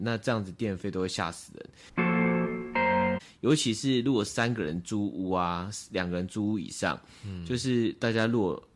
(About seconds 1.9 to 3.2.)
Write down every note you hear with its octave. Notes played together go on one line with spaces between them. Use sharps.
F3 A#3 F#4 A4 C5
F#2 A#3 C5 A#5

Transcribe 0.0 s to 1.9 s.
那这样子电费都会吓死人，